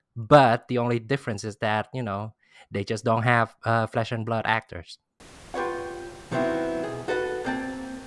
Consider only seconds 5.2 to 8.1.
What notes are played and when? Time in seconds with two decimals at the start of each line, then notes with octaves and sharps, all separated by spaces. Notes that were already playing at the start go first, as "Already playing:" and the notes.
5.54 F4 G4 B4 C#5 F#5
6.32 D#3 F#3 B3 C4 E4
6.83 B1 G#4
7.08 F#4 A4 B4 F#5
7.44 A#3 C4 A5